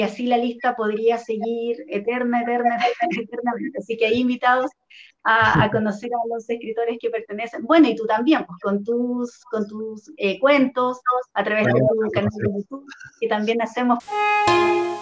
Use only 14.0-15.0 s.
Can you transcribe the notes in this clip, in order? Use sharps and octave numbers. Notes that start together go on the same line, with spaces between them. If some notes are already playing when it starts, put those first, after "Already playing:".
G#4
F4